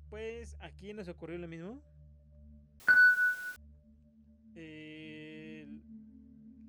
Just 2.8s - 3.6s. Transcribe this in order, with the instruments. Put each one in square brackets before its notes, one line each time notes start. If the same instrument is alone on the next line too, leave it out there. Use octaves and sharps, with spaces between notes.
[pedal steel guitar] F#6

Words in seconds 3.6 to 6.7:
Eh,